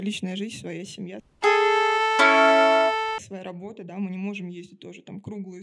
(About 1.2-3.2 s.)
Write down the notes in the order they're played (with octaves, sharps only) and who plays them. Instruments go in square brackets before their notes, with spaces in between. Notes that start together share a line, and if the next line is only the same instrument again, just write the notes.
[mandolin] G#4 [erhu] A4
[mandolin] C#4 E4